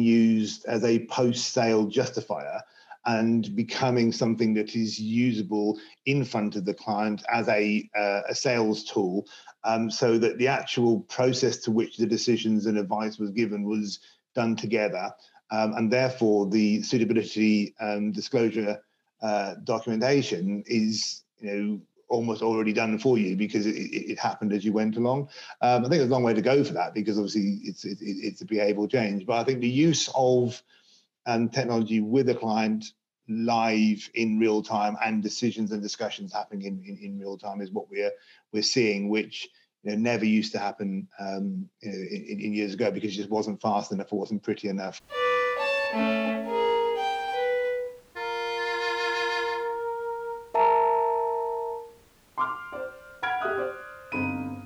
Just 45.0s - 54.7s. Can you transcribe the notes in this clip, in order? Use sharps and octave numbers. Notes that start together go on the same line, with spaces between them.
B4 D5
C#5 A5
A3 C#4
G#4 A#4
G5
B4
F4 A#4
A#4 E5 A5 A#5
C6 D6 F6
C5 D5
F#5 B5 F6 G#6 D7
G4 D#5 E5 D#6 F#6
C5 D5
G1 C4 D#4 B5 D#7